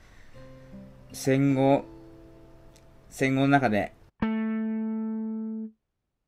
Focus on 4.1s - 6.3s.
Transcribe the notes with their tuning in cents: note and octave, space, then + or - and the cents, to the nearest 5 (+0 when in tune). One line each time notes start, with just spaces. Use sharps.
A3 +5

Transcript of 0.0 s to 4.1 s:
戦後、戦後の中で